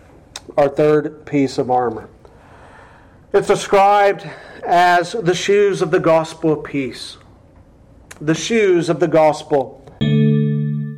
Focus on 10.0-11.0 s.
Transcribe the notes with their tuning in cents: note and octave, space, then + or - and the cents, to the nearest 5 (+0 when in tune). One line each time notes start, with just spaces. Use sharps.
D3 +0 A3 -10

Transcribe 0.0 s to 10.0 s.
our third piece of armor. It's described as the shoes of the gospel of peace. The shoes of the gospel